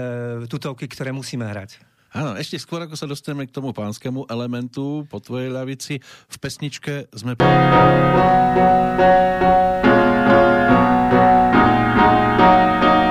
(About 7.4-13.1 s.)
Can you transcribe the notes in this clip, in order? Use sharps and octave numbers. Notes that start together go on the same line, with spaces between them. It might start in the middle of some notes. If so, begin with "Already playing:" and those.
Already playing: C#3 F3 B3 D#4 F#4
C#3 F3 B3 D#4 F#4
F#3 B3 F#4
F#3 B3 F#4
F#3 C#4 F#4
F#3 C#4 F#4
B2 G#3 C#4 F4
B2 G#3 C#4 F4
B2 F#3 B3 F#4
B2 F#3 B3 F#4
A#2 G#3 D#4 F#4
A#2 G#3 D#4 F#4
F#3 A#3 D#4 F#4
F#3 A#3 D#4 F#4